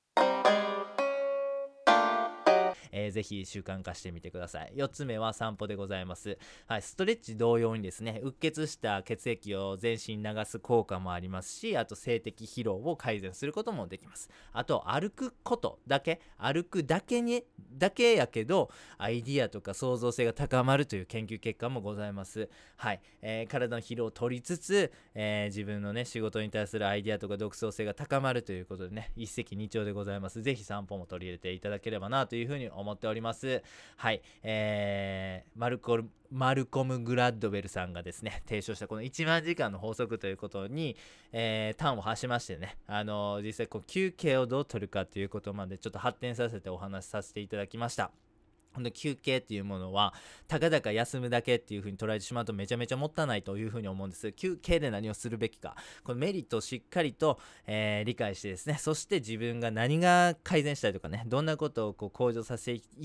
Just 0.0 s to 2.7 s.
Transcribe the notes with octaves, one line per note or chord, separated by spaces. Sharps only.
G3 C4 C#4 A#5
G3 G#3 G4 G#4 D5
C#4
A3 A#3 D4 F4 G4
F#3 G4 D#5